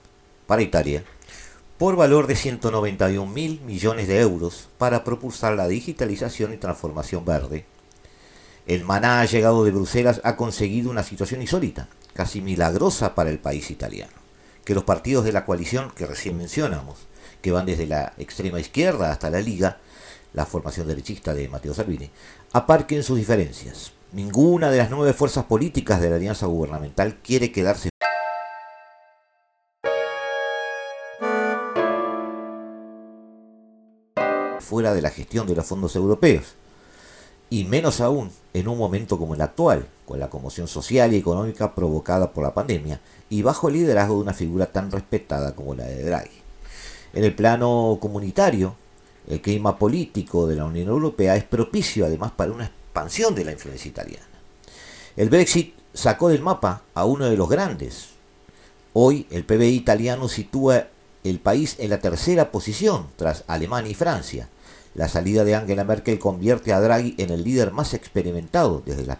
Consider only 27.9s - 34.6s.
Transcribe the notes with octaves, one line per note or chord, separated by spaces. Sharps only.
D#5 F5 A5 E6 G6 E7
A#4 C#5 D#5 G#5
A3 B3 D5
A3 E4 F4 C#5 D5
B3 D4 G4 C5 D#5